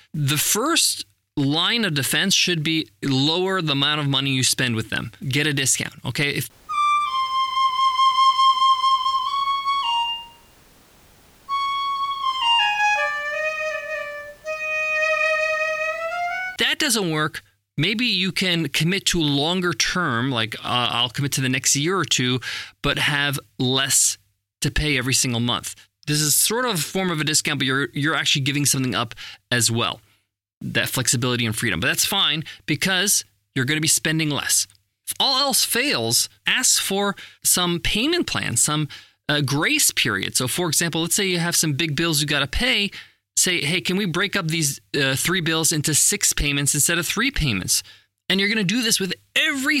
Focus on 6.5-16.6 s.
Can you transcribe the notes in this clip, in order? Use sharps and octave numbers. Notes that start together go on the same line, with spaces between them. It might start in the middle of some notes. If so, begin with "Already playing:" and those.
D#6
D6
C6
C#6
C#6
C#6
A#5
C#6
C6
A#5
G#5
G#5
D5
D#5
D5
D#5
D5
D#5
E5
F5
F#5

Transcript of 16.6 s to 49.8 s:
that doesn't work, maybe you can commit to longer term, like uh, I'll commit to the next year or two, but have less to pay every single month. This is sort of a form of a discount, but you're you're actually giving something up as well. That flexibility and freedom. But that's fine because you're going to be spending less. If all else fails, ask for some payment plan, some uh, grace period. So, for example, let's say you have some big bills you got to pay. Say, hey, can we break up these uh, three bills into six payments instead of three payments? And you're going to do this with every